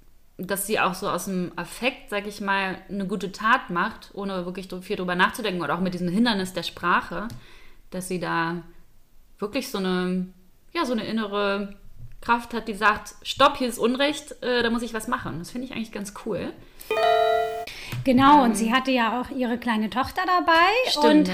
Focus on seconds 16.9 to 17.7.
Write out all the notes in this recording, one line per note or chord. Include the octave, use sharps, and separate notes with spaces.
A4
E5
F5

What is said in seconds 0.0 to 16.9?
dass sie auch so aus dem Affekt, sag ich mal, eine gute Tat macht, ohne wirklich viel drüber nachzudenken oder auch mit diesem Hindernis der Sprache, dass sie da wirklich so eine, ja, so eine innere Kraft hat, die sagt, stopp, hier ist Unrecht, äh, da muss ich was machen. Das finde ich eigentlich ganz cool.